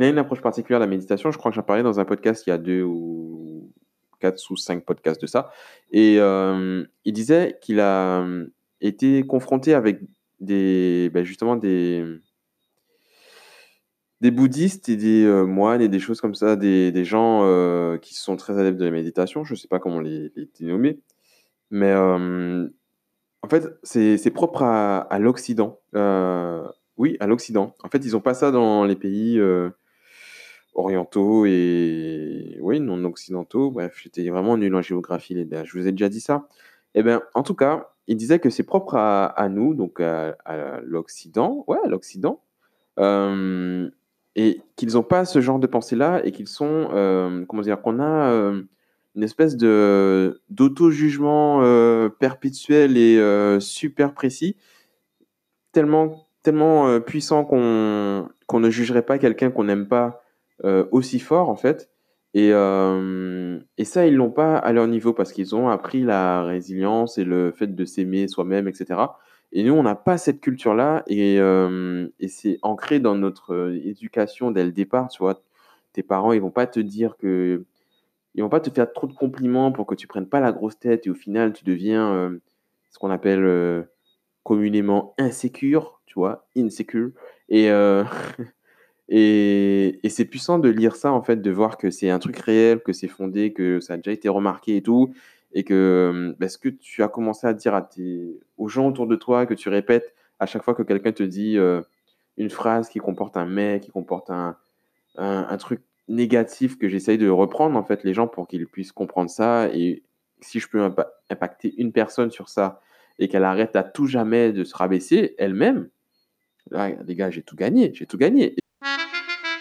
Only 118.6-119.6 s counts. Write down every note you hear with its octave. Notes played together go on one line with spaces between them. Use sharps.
C#4
E4
F4
F4
E4